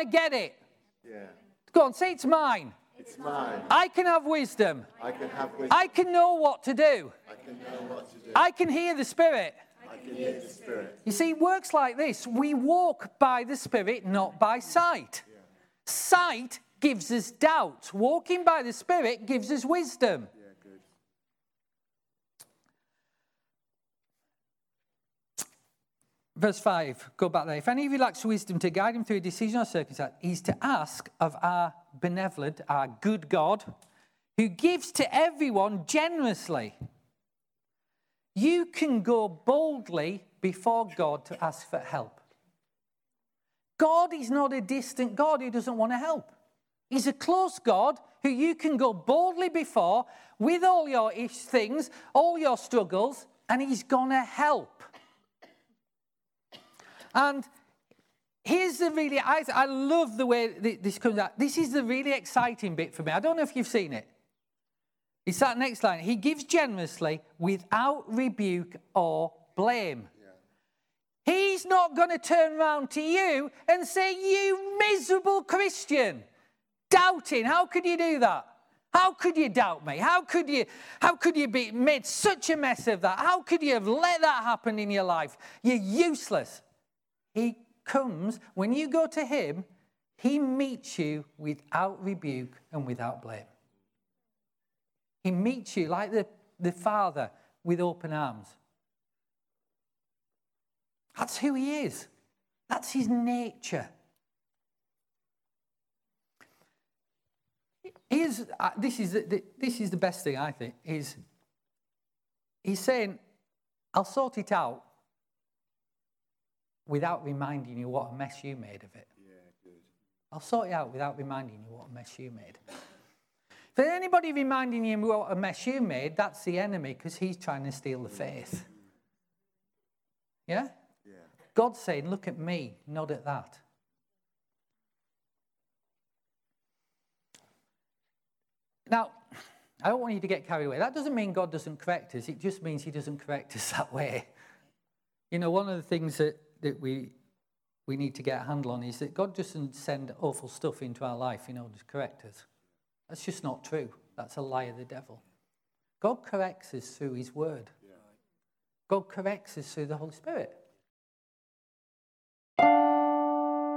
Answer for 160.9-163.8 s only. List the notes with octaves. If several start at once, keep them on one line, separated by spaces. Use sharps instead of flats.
D4 F5 F#5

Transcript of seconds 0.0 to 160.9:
to get it. Yeah. Go on, say it's mine. It's mine. I can have wisdom. I can have wisdom. I can know what to do. I can know what to do. I can hear the Spirit. I can hear the Spirit. You see, it works like this. We walk by the Spirit, not by sight. Yeah. Sight gives us doubt. Walking by the Spirit gives us wisdom. verse 5, go back there. If any of you lacks wisdom to guide him through a decision or circumstance, he's to ask of our benevolent, our good God, who gives to everyone generously. You can go boldly before God to ask for help. God is not a distant God who doesn't want to help. He's a close God who you can go boldly before with all your things, all your struggles, and He's going to help. And here's the really, I, I love the way this comes out. This is the really exciting bit for me. I don't know if you've seen it. It's that next line. He gives generously without rebuke or blame. Yeah. He's not going to turn around to you and say, You miserable Christian, doubting. How could you do that? How could you doubt me? How could you, how could you be made such a mess of that? How could you have let that happen in your life? You're useless. He comes, when you go to Him, He meets you without rebuke and without blame. He meets you like the, the Father with open arms. That's who He is, that's His nature. Here's, uh, this, is the, this is the best thing, I think, is he's saying, I'll sort it out without reminding you what a mess you made of it. Yeah, good. I'll sort it out without reminding you what a mess you made. For anybody reminding you what a mess you made, that's the enemy because he's trying to steal the faith. Yeah? yeah? God's saying, look at me, not at that. Now, I don't want you to get carried away. That doesn't mean God doesn't correct us, it just means he doesn't correct us that way. You know, one of the things that that we we need to get a handle on is that God doesn't send awful stuff into our life in order to correct us. That's just not true. That's a lie of the devil. God corrects us through his word. God corrects us through the Holy Spirit